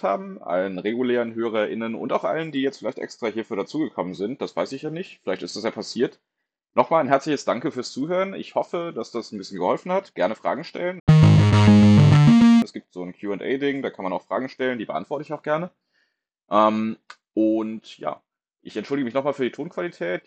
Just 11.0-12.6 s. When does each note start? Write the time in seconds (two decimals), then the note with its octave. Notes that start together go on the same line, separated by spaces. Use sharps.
11.09 D#3
11.23 G#2
11.38 G#2
11.53 G#2
11.67 G#3
11.82 G#2
11.97 D3
12.12 D3
12.27 A#3
12.41 A#3